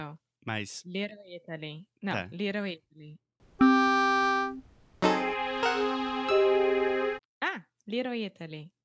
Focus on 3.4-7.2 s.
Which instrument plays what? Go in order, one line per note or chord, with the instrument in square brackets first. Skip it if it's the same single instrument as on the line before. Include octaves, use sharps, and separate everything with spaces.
[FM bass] C4 [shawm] G4
[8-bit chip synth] F#3 D#4 A4 [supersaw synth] C4 G#4
[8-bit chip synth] A#4 F#5 [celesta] E7
[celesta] F#4 G4 D#5 [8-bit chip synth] E6